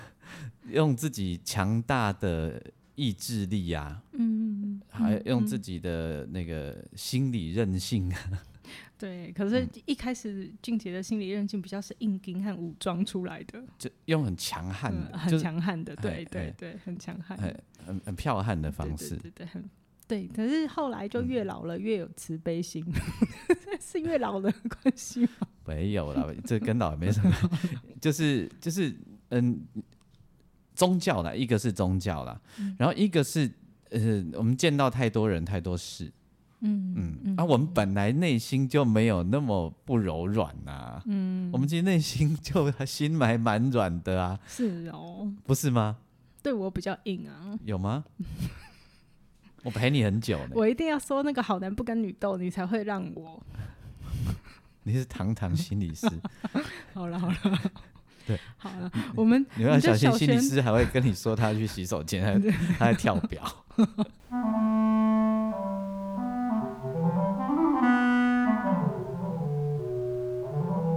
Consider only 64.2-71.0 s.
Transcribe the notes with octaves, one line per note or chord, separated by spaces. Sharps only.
B3
A3
A3
G3
B3
A3
C3
C3
E3
F3
G3
C4
D4
E4
D4
C4
B3
A3
B3
G3
F3
D3
C3
B2
C3
F3
G3
E3
D3
B2
C3
D3
F3
G3
E3